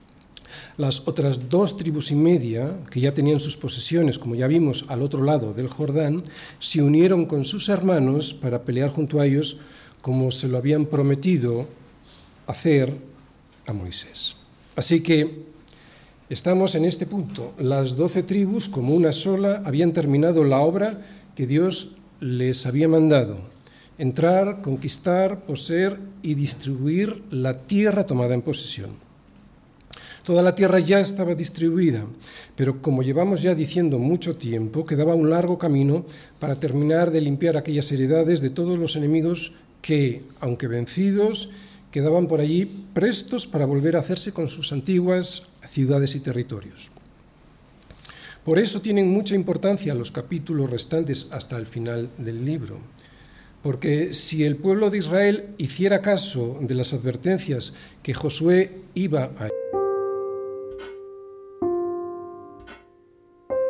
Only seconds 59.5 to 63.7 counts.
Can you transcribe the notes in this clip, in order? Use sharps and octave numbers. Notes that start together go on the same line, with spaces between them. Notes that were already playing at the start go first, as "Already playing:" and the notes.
Already playing: A#4 C5
G4
F4
C5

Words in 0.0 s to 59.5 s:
las otras dos tribus y media, que ya tenían sus posesiones, como ya vimos, al otro lado del Jordán, se unieron con sus hermanos para pelear junto a ellos, como se lo habían prometido hacer a Moisés. Así que Estamos en este punto. Las doce tribus, como una sola, habían terminado la obra que Dios les había mandado. Entrar, conquistar, poseer y distribuir la tierra tomada en posesión. Toda la tierra ya estaba distribuida, pero como llevamos ya diciendo mucho tiempo, quedaba un largo camino para terminar de limpiar aquellas heredades de todos los enemigos que, aunque vencidos, quedaban por allí prestos para volver a hacerse con sus antiguas ciudades y territorios. Por eso tienen mucha importancia los capítulos restantes hasta el final del libro, porque si el pueblo de Israel hiciera caso de las advertencias que Josué iba a